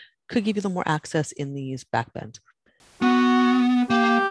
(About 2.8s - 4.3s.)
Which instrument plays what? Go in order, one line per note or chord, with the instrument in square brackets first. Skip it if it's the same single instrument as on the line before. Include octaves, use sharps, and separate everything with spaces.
[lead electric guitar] B3 [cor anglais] F#4
[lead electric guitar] A#3 [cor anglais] G4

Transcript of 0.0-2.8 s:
Could give you a little more access in these back bends.